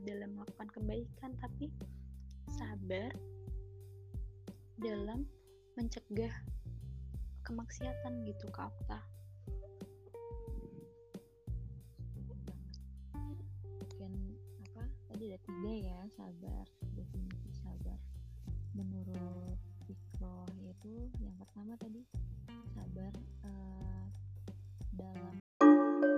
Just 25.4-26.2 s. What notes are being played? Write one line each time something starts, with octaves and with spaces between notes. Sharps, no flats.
D4 F4 A4 C#5 D6
C#5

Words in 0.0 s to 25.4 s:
dalam melakukan kebaikan, tapi sabar dalam mencegah kemaksiatan gitu Kak Okta. Dan apa? Tadi ada tiga ya sabar definisi sabar. Menurut Fikro yaitu yang pertama tadi sabar uh, dalam